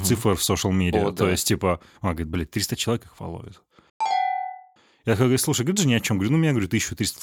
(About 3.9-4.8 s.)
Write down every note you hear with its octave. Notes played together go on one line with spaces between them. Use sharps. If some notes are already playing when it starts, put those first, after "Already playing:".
A5
G5
F#5